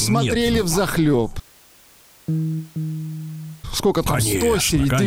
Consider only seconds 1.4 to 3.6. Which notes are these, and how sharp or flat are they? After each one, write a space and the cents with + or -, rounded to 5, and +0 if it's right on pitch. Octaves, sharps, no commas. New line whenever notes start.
D#3 +35
D#3 +15